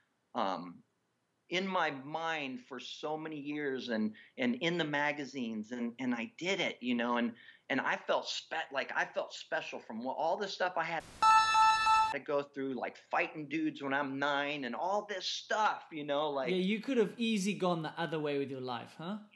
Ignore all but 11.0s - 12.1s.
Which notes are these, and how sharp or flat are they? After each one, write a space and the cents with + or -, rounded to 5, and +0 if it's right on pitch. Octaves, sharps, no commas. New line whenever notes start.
A5 +0 E6 +0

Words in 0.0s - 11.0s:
um, in my mind for so many years and and in the magazines and and I did it, you know, and and I felt spe- like I felt special from what, all the stuff I had